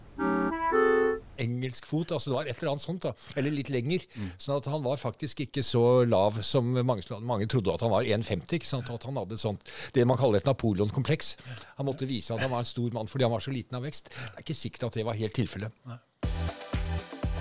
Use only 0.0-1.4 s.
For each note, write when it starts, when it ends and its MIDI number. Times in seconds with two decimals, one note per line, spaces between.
0.18 0.48 54
0.18 0.48 57
0.18 0.48 61
0.18 0.48 63
0.18 0.48 67
0.50 0.71 64
0.72 1.13 60
0.72 1.13 66
0.72 1.13 68
0.72 1.13 69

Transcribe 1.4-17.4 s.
engelsk fot. altså Det var et eller annet sånt, da. Eller litt lenger. Sånn at han var faktisk ikke så lav som mange, mange trodde at han var 1,50. ikke sant? Og at han hadde et sånt, det man kaller et Napoleon-kompleks. Han måtte vise at han var stor mann fordi han var så liten av vekst. Det er ikke sikkert at det var helt tilfellet.